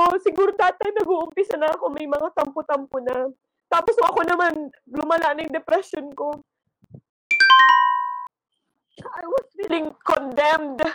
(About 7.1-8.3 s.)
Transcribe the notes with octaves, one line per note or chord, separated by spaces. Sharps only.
D7
G6
C6
A#6
B5